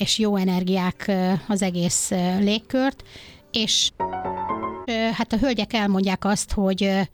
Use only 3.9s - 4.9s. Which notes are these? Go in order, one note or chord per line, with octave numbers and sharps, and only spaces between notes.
F#2 A#5
F#5
F#2 A5
A5
A2 C6
C6